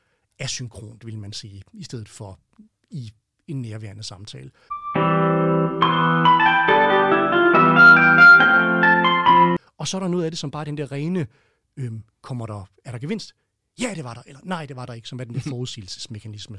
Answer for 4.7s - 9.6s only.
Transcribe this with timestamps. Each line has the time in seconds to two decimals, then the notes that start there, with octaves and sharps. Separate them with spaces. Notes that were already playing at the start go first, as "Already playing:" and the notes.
Already playing: D6
4.95 E3 G3 C4
5.82 E3 B3 C6
6.25 B5
6.40 A5
6.46 G5
6.68 D3 G3 B3 A4
6.90 G4
7.12 E4
7.32 F4
7.54 E3 G3 B3 E5
7.76 F5
7.97 G5
8.18 F5
8.40 F3 A3 C4 G5
8.83 A5
9.04 C6
9.26 F3 C4 B5